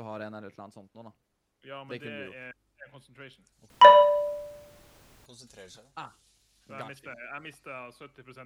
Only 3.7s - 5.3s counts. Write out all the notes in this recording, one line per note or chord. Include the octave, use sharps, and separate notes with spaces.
D5 B5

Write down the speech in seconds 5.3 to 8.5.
konsentrerer seg. Ah, jeg mista mister, jeg mister 70